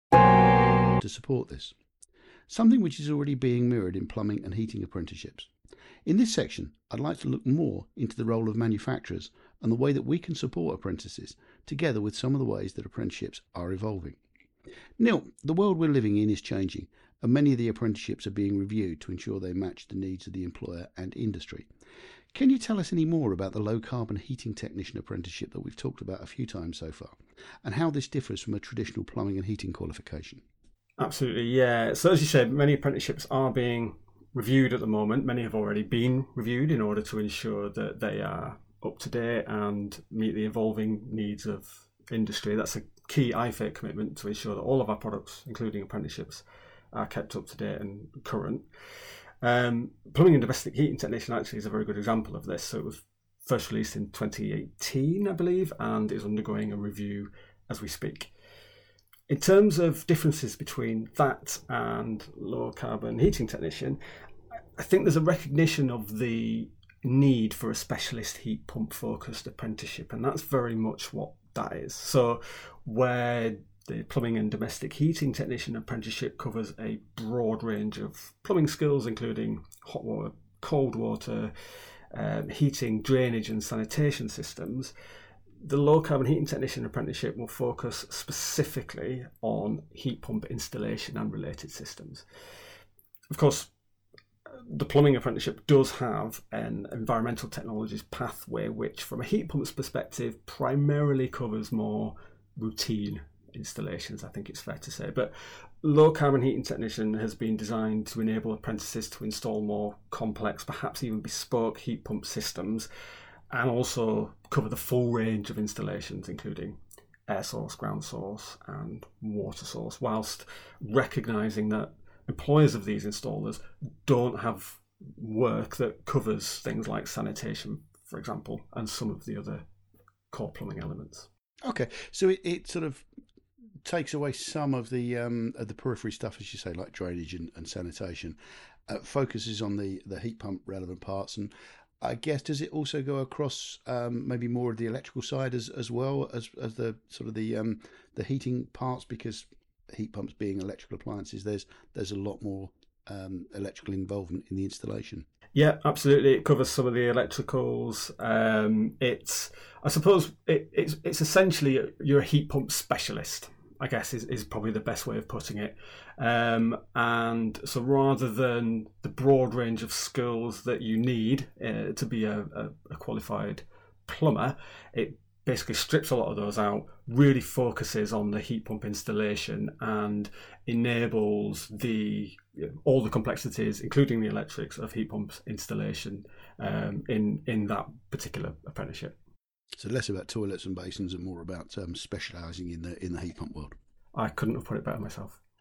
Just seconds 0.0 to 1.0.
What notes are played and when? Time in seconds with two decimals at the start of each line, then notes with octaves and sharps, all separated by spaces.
0.12 B1 F#3 A#3 G4 C5 G#5